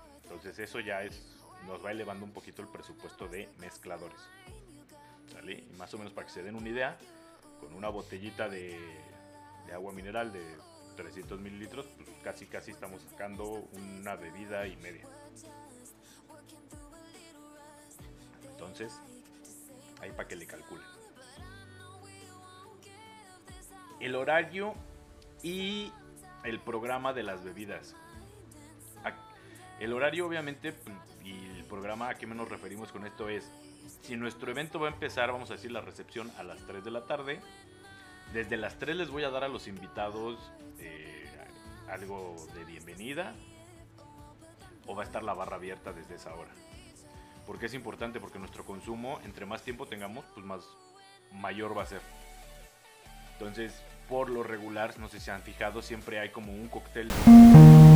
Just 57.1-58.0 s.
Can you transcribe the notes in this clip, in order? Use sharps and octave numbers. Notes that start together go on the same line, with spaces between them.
A#3
D#3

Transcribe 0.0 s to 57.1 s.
Entonces eso ya es, nos va elevando un poquito el presupuesto de mezcladores. ¿Sale? Y más o menos para que se den una idea, con una botellita de, de agua mineral de 300 mililitros, pues casi casi estamos sacando una bebida y media. Entonces, ahí para que le calculen. El horario y el programa de las bebidas. El horario obviamente pues, y el programa a qué nos referimos con esto es, si nuestro evento va a empezar, vamos a decir, la recepción a las 3 de la tarde, desde las 3 les voy a dar a los invitados eh, algo de bienvenida o va a estar la barra abierta desde esa hora. Porque es importante porque nuestro consumo, entre más tiempo tengamos, pues más mayor va a ser. Entonces, por lo regular, no sé si se han fijado, siempre hay como un cóctel